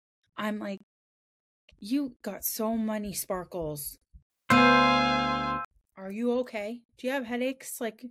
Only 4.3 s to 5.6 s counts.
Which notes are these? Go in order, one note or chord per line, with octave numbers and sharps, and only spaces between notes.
D2 B3 C5 F5 G#5 E6 G6 D#7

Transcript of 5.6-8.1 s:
Are you okay? Do you have headaches? Like,